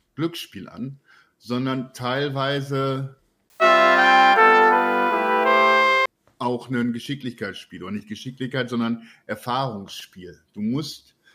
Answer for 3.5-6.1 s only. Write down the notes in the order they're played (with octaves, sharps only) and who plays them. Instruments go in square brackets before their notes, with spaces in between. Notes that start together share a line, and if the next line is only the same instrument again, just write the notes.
[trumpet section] G3 C4 F4 E5
G5
G3 B3 F4 A4
B4
A3 E4 G4
C5